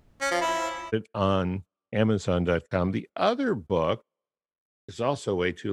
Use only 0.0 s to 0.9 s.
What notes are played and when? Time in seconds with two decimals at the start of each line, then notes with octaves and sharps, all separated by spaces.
0.21 C#4
0.31 F3
0.41 E4